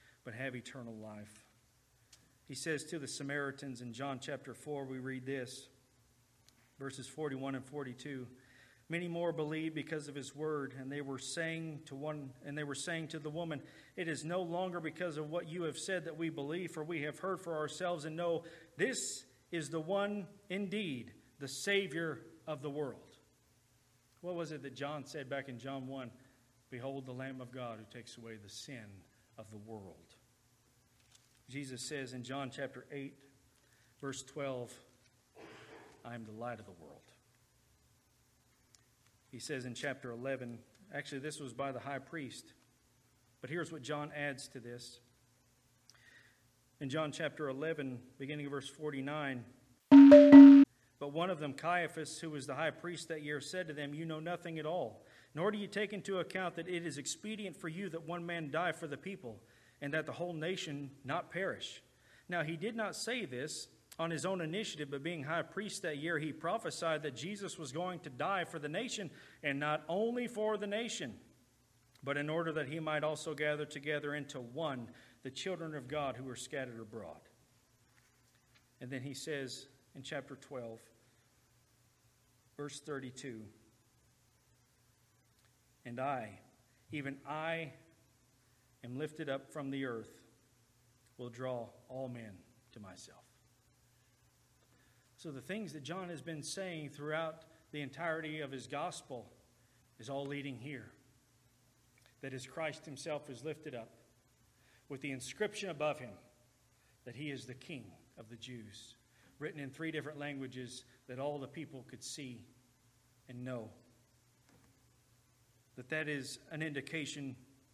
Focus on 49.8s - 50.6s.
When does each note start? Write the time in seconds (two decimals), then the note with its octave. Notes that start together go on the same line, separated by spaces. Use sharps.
49.92 C#4
50.12 D5
50.32 C#4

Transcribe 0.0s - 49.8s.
but have eternal life. He says to the Samaritans in John chapter 4, we read this, verses 41 and 42. Many more believed because of his word, and they were saying to one and they were saying to the woman, It is no longer because of what you have said that we believe, for we have heard for ourselves and know this is the one indeed, the Savior of the world. What was it that John said back in John 1? Behold the Lamb of God who takes away the sin of the world. Jesus says in John chapter 8, verse 12, I am the light of the world. He says in chapter 11, actually, this was by the high priest, but here's what John adds to this. In John chapter 11, beginning of verse 49,